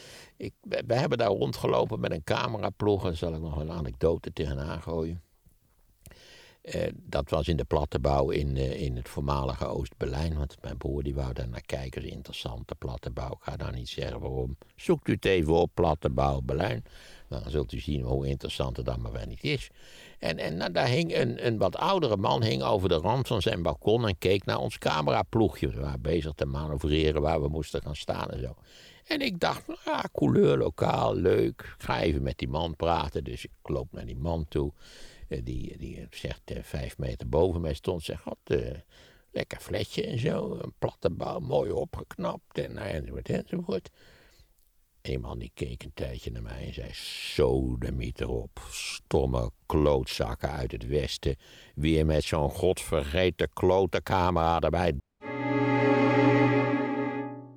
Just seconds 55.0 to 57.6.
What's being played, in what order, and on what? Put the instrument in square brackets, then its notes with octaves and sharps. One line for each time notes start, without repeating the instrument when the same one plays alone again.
[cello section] B2 C#4 D4 G#4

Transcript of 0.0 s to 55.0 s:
ik, we hebben daar rondgelopen met een cameraploeg. Daar zal ik nog een anekdote tegenaan gooien. Uh, dat was in de plattenbouw in, uh, in het voormalige Oost-Berlijn. Want mijn broer die wou daar naar kijken. interessante plattenbouw. Ik ga daar niet zeggen waarom. Zoekt u het even op, plattenbouw Berlijn. Dan zult u zien hoe interessant het allemaal wel niet is. En, en nou, daar hing een, een wat oudere man hing over de rand van zijn balkon en keek naar ons cameraploegje. We waren bezig te manoeuvreren waar we moesten gaan staan en zo. En ik dacht, nou ja, couleur lokaal, leuk. Ik ga even met die man praten. Dus ik loop naar die man toe. Eh, die, die zegt uh, vijf meter boven mij stond. Zegt, god, uh, lekker fletje en zo. Een platte bouw, mooi opgeknapt. En, enzovoort, enzovoort. Een man die keek een tijdje naar mij en zei: Zo de mieter op. Stomme klootzakken uit het westen. Weer met zo'n godvergeten klote camera erbij.